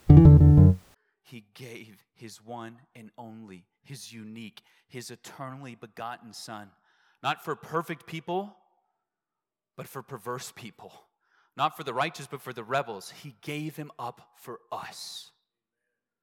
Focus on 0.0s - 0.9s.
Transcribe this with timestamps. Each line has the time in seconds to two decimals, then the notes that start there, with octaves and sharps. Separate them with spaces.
0.09 E2 D3
0.17 E3
0.25 E2 D3
0.40 D3
0.57 F#2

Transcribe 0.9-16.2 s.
He gave his one and only, his unique, his eternally begotten son, not for perfect people, but for perverse people. Not for the righteous, but for the rebels. He gave him up for us.